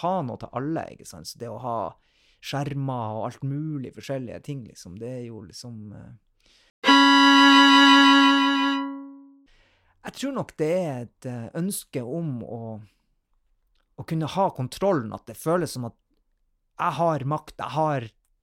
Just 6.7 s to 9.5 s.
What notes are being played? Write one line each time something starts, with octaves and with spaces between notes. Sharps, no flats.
C#4 B5